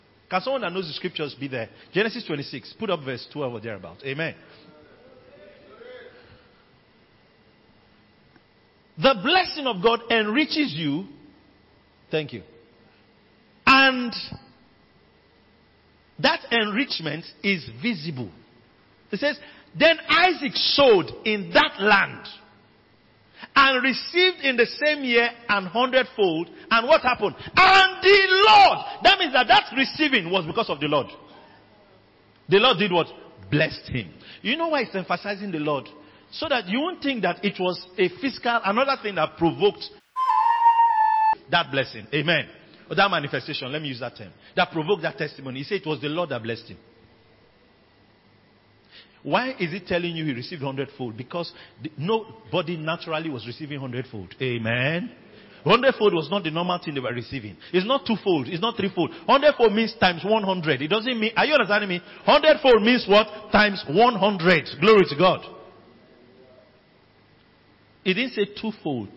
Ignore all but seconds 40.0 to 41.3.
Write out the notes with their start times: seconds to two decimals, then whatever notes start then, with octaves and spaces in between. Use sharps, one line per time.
40.16 C6
40.29 A5
40.40 A#5
40.63 A#5
40.86 A#5
40.90 A5